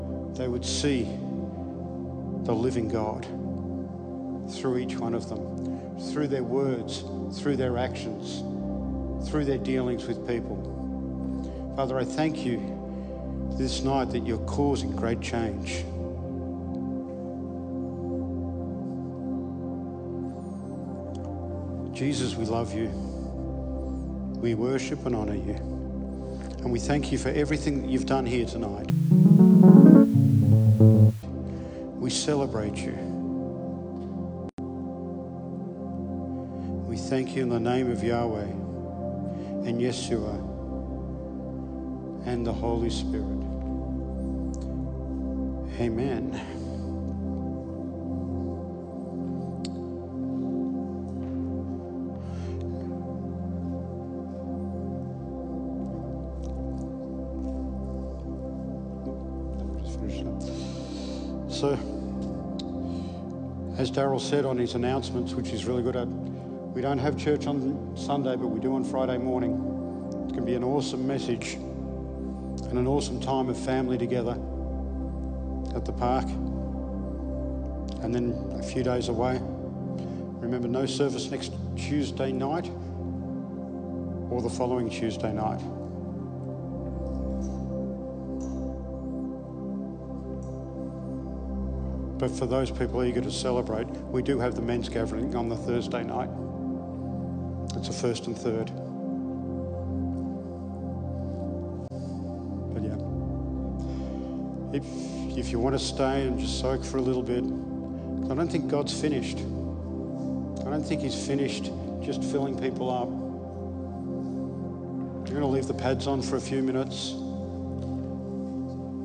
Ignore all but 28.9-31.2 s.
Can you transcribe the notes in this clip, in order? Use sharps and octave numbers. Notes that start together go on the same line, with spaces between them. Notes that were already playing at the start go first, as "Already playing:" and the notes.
Already playing: C#3 E3
D#3 F#3
E3 G#3
F#3 A3
E3 G#3
F#3
E3 G#3
A3 C#4
B3 D#4
A3 C#4
A2 C#3
G#2
G#2
A2
G#2
A2
G#2